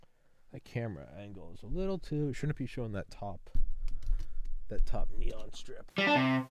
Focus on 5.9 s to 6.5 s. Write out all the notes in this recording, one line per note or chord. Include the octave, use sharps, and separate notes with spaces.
G3
D4
C3